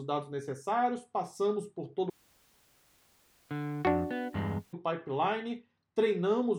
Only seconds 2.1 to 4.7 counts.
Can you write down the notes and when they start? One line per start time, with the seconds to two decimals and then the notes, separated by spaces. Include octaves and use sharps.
3.51 D3
3.85 F2 D4 F#4
4.11 B3
4.34 E2 G2 G#3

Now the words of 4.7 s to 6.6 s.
o pipeline, treinamos